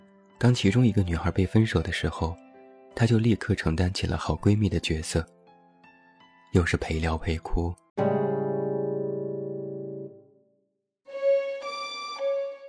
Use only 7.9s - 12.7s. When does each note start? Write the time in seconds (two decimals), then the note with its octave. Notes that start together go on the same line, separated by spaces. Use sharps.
7.97 A2 C#3 G3 G#3
11.09 C#5
11.64 D6
12.20 C#5